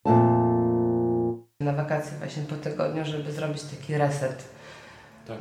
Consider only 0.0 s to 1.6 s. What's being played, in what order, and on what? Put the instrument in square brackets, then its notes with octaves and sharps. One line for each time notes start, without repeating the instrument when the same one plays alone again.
[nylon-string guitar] F2 A#2 A3 A5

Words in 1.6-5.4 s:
na wakacje właśnie po tygodniu, żeby zrobić taki reset. Tak.